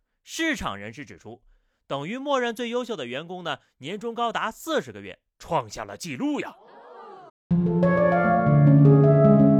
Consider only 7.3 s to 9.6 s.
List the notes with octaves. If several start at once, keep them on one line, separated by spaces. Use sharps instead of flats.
F3
A4
C#5
D5
F5
A3
D3
C#4
G#4
E5
G#3
C#4